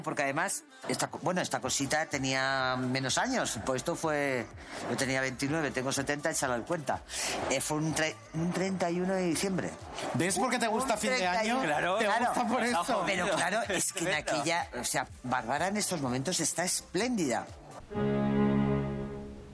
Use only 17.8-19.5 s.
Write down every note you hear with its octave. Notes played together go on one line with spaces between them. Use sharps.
C#2 G#3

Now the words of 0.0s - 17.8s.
Porque además, esta, bueno, esta cosita tenía menos años. Pues esto fue. Yo tenía 29, tengo 70, échalo en cuenta. Eh, fue un, tre- un 31 de diciembre. ¿Ves por qué te gusta fin de año? 31. Te gusta por eso. Pero claro, es que en aquella. O sea, Bárbara en estos momentos está espléndida.